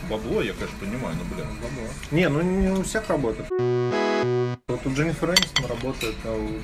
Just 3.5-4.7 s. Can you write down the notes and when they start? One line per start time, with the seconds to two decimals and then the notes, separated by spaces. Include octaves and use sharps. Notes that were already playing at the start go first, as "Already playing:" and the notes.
Already playing: F#4
3.59 B2
3.91 G#3 B3 E4 G#4
4.23 B2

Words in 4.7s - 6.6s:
Вот у Дженнифер Энистон работает, а у...